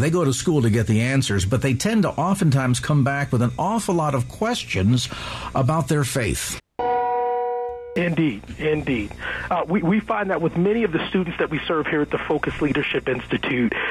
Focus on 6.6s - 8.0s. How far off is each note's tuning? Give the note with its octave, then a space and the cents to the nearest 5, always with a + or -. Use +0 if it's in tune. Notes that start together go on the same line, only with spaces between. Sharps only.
B4 -45 F#5 +0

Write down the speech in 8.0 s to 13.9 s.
Indeed, indeed. Uh, we, we we find that with many of the students that we serve here at the Focus Leadership Institute,